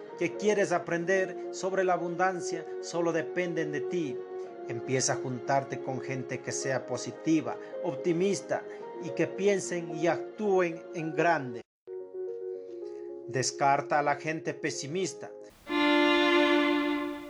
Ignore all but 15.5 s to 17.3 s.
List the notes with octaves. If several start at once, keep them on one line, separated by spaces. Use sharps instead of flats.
D4 F4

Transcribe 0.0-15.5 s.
que quieres aprender sobre la abundancia solo dependen de ti. Empieza a juntarte con gente que sea positiva, optimista y que piensen y actúen en grande. Descarta a la gente pesimista.